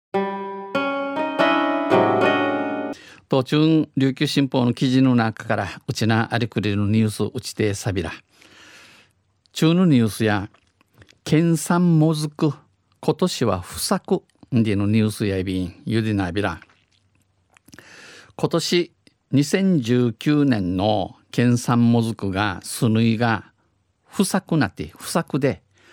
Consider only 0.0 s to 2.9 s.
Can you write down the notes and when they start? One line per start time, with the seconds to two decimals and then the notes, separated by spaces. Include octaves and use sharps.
0.14 G3
0.75 C#4
1.16 D#4 D#5
1.39 C#4 D4 E4 D#5
1.90 A2 C3 F#3 G#3
2.21 C#4 D4 D#5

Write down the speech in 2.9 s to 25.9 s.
途中琉球新報の記事の中からうちなありくれるニュースうちてさびら。中のニュースや県産もずく今年は不作。でのニュースやびんゆでなびら今年 2019年の県産もずくがすぬいが 不作なって不作で。